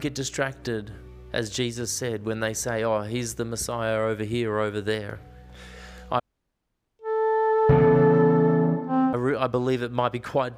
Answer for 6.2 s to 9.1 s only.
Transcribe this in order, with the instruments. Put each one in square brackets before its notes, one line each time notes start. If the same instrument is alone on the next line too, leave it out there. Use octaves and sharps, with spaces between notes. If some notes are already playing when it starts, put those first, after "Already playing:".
[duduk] A4
[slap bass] C#3 E3 B3
[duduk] C4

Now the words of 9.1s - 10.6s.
re- I believe it might be quite